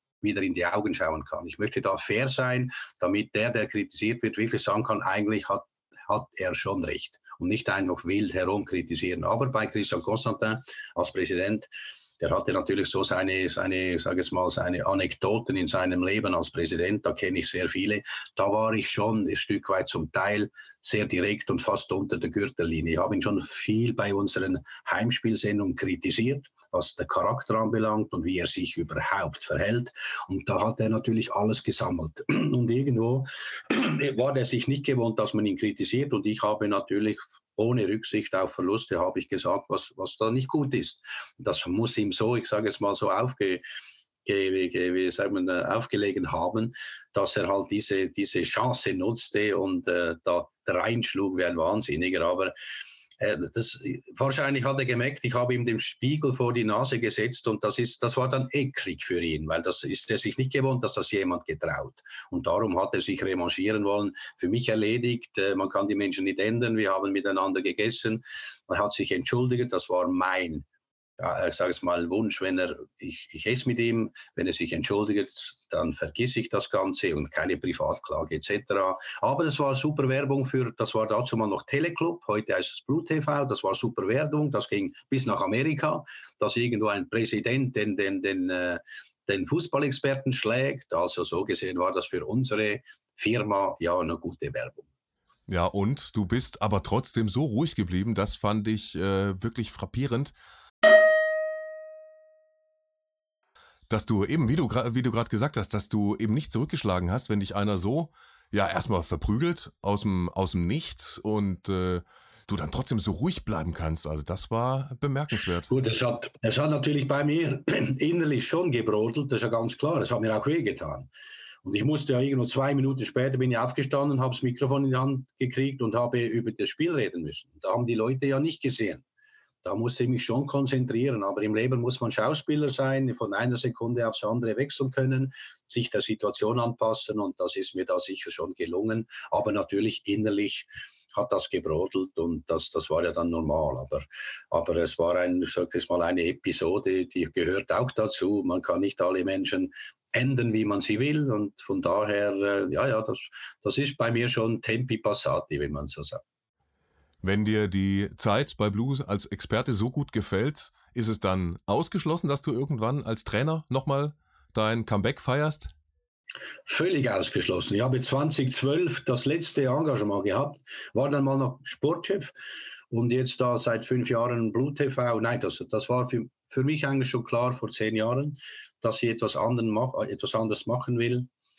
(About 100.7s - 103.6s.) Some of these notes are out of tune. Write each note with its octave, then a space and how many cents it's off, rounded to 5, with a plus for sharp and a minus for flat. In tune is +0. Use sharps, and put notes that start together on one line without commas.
D#5 +15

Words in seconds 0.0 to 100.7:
wieder in die Augen schauen kann. Ich möchte da fair sein, damit der, der kritisiert wird, wirklich sagen kann, eigentlich hat, hat er schon recht und nicht einfach wild herum kritisieren. Aber bei Christian Constantin als Präsident der hatte natürlich so seine, seine, sage ich mal, seine Anekdoten in seinem Leben als Präsident. Da kenne ich sehr viele. Da war ich schon ein Stück weit zum Teil sehr direkt und fast unter der Gürtellinie. Ich habe ihn schon viel bei unseren Heimspielsendungen kritisiert, was der Charakter anbelangt und wie er sich überhaupt verhält. Und da hat er natürlich alles gesammelt. Und irgendwo war er sich nicht gewohnt, dass man ihn kritisiert. Und ich habe natürlich ohne Rücksicht auf Verluste habe ich gesagt, was, was da nicht gut ist. Das muss ihm so, ich sage es mal so, aufge, wie sagt man, äh, aufgelegen haben, dass er halt diese, diese Chance nutzte und äh, da reinschlug wie ein Wahnsinniger. Aber das, wahrscheinlich hat er gemerkt, ich habe ihm den Spiegel vor die Nase gesetzt und das, ist, das war dann eklig für ihn, weil das ist er sich nicht gewohnt, dass das jemand getraut. Und darum hat er sich revanchieren wollen. Für mich erledigt, äh, man kann die Menschen nicht ändern, wir haben miteinander gegessen, er hat sich entschuldigt, das war mein ja, ich sage es mal, Wunsch, wenn er, ich, ich esse mit ihm, wenn er sich entschuldigt, dann vergiss ich das Ganze und keine Privatklage etc. Aber das war super Werbung für, das war dazu mal noch Teleclub, heute heißt es Blue TV, das war super Werbung, das ging bis nach Amerika, dass irgendwo ein Präsident den, den, den, äh, den Fußballexperten schlägt. Also so gesehen war das für unsere Firma ja eine gute Werbung. Ja, und du bist aber trotzdem so ruhig geblieben, das fand ich äh, wirklich frappierend